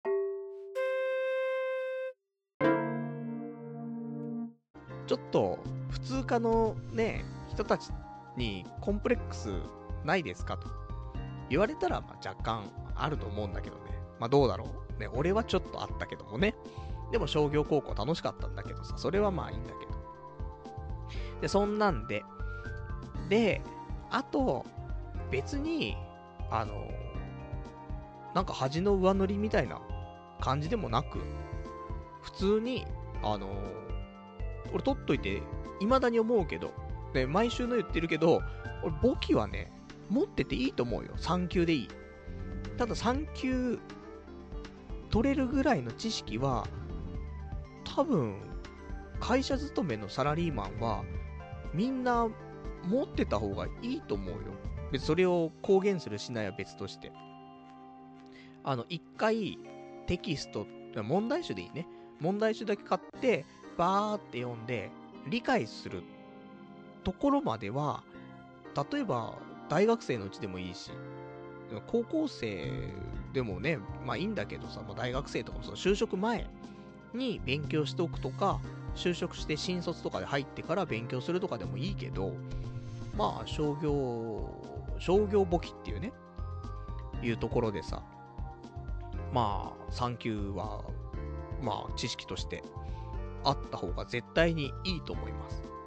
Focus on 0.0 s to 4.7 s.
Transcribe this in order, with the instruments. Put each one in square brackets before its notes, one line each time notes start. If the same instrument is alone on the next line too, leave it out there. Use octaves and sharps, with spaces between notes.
[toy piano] G4 E5 A5
[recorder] C5
[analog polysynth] D3 A#3 [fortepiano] E4 C5